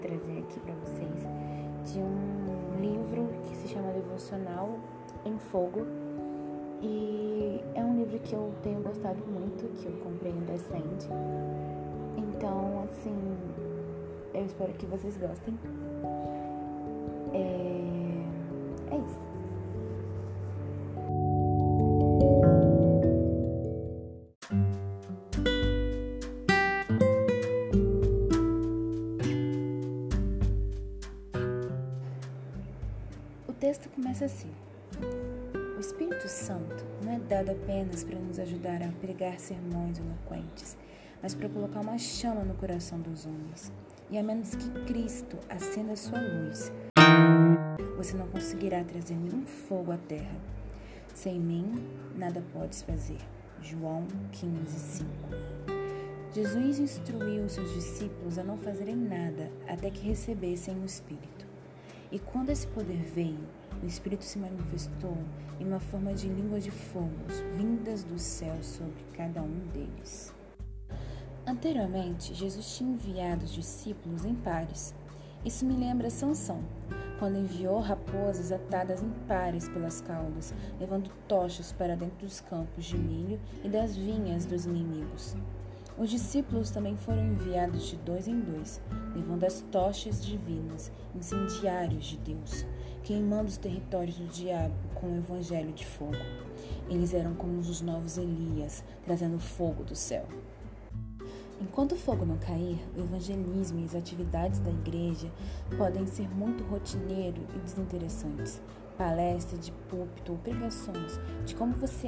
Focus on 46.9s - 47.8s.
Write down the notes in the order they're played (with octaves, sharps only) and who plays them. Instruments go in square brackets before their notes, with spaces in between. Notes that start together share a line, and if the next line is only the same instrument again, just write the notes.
[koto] D#3 F#4 G5 [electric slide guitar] E3